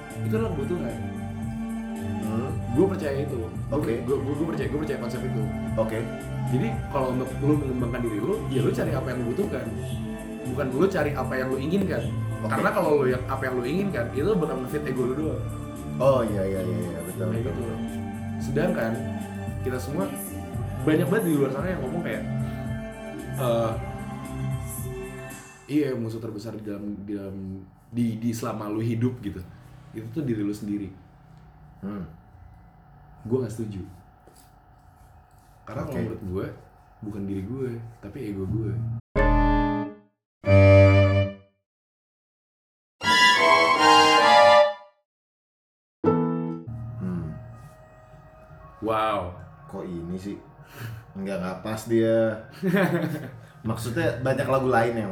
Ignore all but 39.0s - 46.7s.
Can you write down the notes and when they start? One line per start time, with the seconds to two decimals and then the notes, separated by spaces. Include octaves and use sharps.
39.16 E1 A#2 G#3 D4 G#4 C#5 A6
40.45 G2 D5
43.04 B5 F6 G#6 A6 B6
43.38 E2 E4 C6 C#6 C#7
43.77 D#3 A#4 G#5 C6 F6 G6
44.21 D5 D#5 F5 G#5 A5 B5
46.04 E3 B3 A4